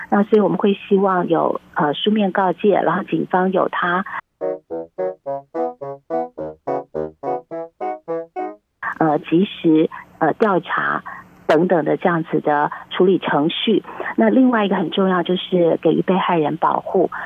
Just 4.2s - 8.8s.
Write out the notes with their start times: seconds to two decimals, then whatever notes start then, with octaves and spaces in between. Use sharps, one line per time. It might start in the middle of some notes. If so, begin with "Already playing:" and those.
4.41 D#3 F#3
4.70 E2
4.98 D#3 F#3
5.27 C#3
5.55 E3 B3
5.82 C#3
6.11 E3 B3
6.38 D#2
6.67 C#3 E3 B3 F#4
6.95 D#2
7.23 C#3 E3 B3 F#4
7.52 E3
7.80 G#3 D#4 F#4
8.08 E3
8.36 G#3 D#4 F#4